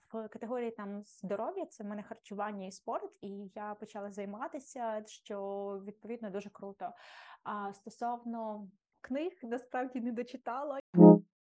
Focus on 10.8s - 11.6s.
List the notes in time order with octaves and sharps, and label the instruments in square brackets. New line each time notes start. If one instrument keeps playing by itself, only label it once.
[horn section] F3 G#3 D#4